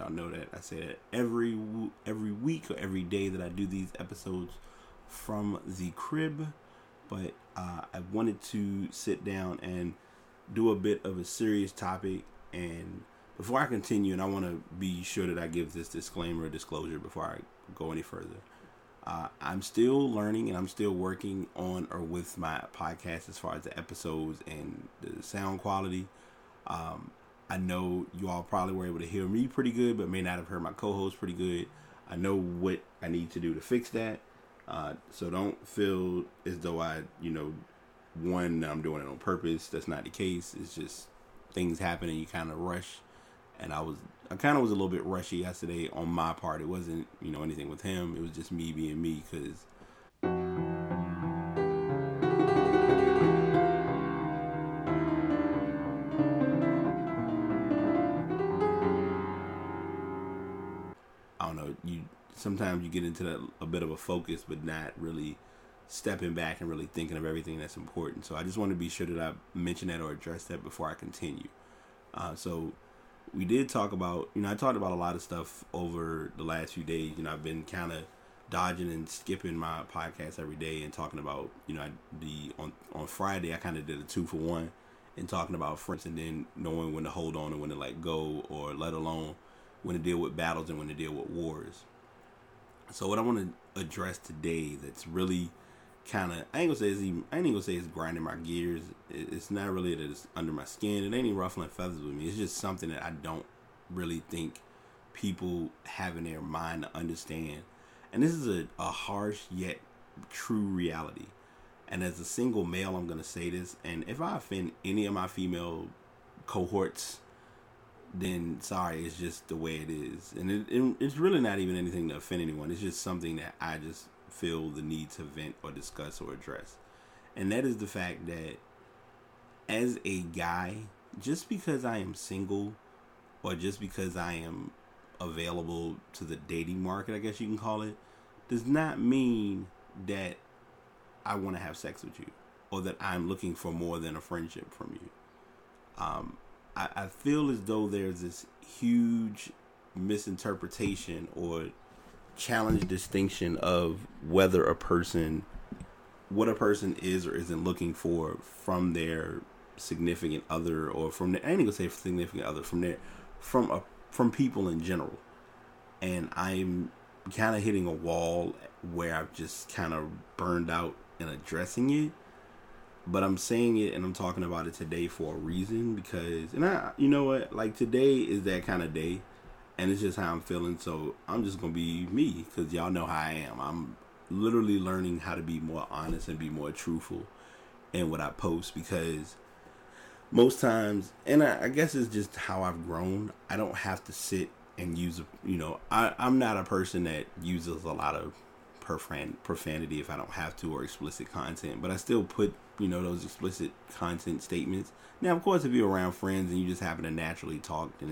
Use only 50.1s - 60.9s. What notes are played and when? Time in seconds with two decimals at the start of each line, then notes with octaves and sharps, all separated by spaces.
50.23 F2 F#4
50.57 E3
50.90 F2
51.22 E3
51.56 C#2 G4
51.89 C#3
52.22 E3 F#4
52.30 G4
52.39 F#4
52.48 G4
52.55 C#2 F#4
52.65 G4
52.73 F#4
52.82 G4
52.88 C#2 F#4
52.98 G4
53.07 F#4
53.16 G4
53.21 E3 F#4
53.54 E3 F4
53.87 C#2
54.19 D#3
54.54 D#3
54.87 D#2 E4
55.08 D#4
55.19 D#3
55.30 D4
55.53 C#2
55.85 C#2
56.11 D#4
56.18 C#3 D4
56.41 C4
56.52 E3
56.62 E4
56.84 C2 F4
57.07 E4
57.17 A#2
57.28 D#4
57.50 C2 E4
57.71 D4
57.78 D#4
57.83 C2 E4
57.95 F4
58.17 E3
58.30 F#4
58.39 G4
58.50 F#2
58.61 G#4
58.82 F#2 G4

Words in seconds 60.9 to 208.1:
I don't know. You sometimes you get into that, a bit of a focus, but not really stepping back and really thinking of everything that's important. So I just want to be sure that I mention that or address that before I continue. Uh, so we did talk about, you know, I talked about a lot of stuff over the last few days. You know, I've been kind of dodging and skipping my podcast every day and talking about, you know, the on on Friday I kind of did a two for one and talking about friends and then knowing when to hold on and when to let go or let alone when to deal with battles and when to deal with wars. So what I want to address today that's really kind of I ain't gonna say it's even I ain't gonna say it's grinding my gears. It's not really that it's under my skin. It ain't even ruffling feathers with me. It's just something that I don't really think people have in their mind to understand. And this is a, a harsh yet true reality. And as a single male, I'm gonna say this. And if I offend any of my female cohorts, then sorry, it's just the way it is. And it, it, it's really not even anything to offend anyone. It's just something that I just feel the need to vent or discuss or address. And that is the fact that as a guy, just because I am single or just because I am available to the dating market, I guess you can call it, does not mean that I want to have sex with you or that I'm looking for more than a friendship from you. Um, I, I feel as though there's this huge misinterpretation or challenge distinction of whether a person what a person is or isn't looking for from their significant other or from their, I ain't gonna say significant other from their from a from people in general. And I'm kind of hitting a wall where I've just kind of burned out in addressing it. But I'm saying it and I'm talking about it today for a reason because and I you know what like today is that kind of day and it's just how I'm feeling. So I'm just gonna be me because y'all know how I am. I'm literally learning how to be more honest and be more truthful in what I post because most times, and I, I guess it's just how I've grown. I don't have to sit and use, a, you know, I, I'm not a person that uses a lot of profan profanity if I don't have to or explicit content, but I still put you know those explicit content statements. Now, of course, if you're around friends and you just happen to naturally talk, then